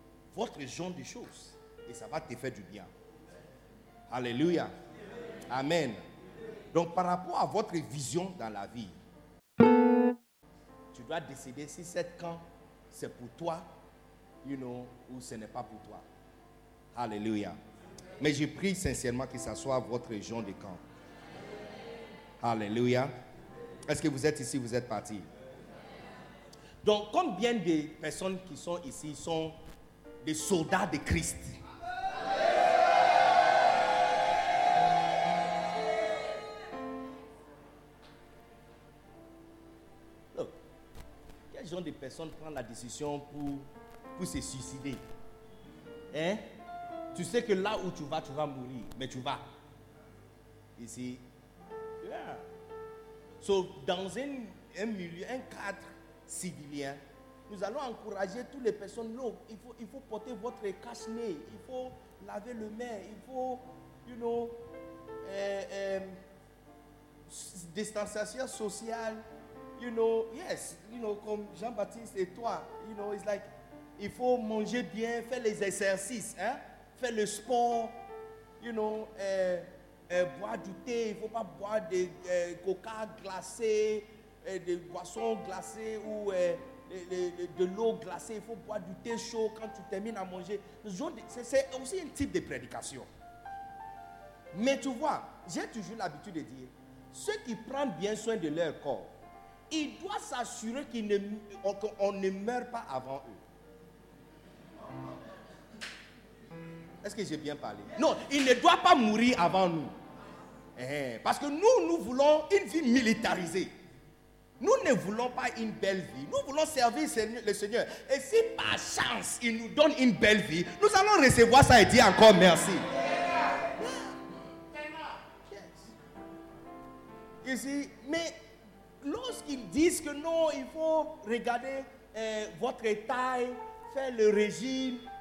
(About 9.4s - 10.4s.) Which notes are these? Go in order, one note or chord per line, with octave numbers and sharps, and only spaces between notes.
A#3 B3 A4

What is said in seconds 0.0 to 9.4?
votre genre de choses, et ça va te faire du bien. Alléluia. Amen. Donc par rapport à votre vision dans la vie,